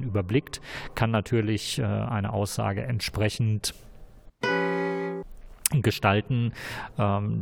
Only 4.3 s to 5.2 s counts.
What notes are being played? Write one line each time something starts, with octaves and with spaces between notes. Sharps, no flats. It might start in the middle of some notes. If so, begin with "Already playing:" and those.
F3 C#4 G4 B4